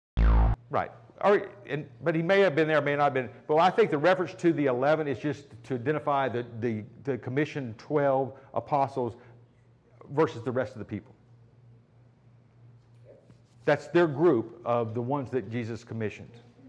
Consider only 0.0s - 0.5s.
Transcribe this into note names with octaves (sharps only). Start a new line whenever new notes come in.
A1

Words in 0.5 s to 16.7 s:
Right. Or, and, but he may have been there, may not have been. But I think the reference to the 11 is just to identify the, the, the commissioned 12 apostles versus the rest of the people. That's their group of the ones that Jesus commissioned.